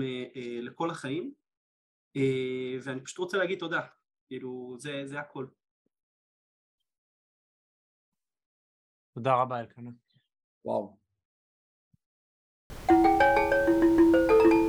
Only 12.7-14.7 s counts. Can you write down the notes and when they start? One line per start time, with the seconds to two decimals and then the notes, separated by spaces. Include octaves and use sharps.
12.89 E4 F#5
13.04 G#4 G5
13.20 C#5 G#5
13.36 G#4 A5
13.52 C#5
13.67 E4
13.82 E4
13.98 E4
14.14 C5
14.29 A4 A5
14.40 E4 A#5
14.51 A5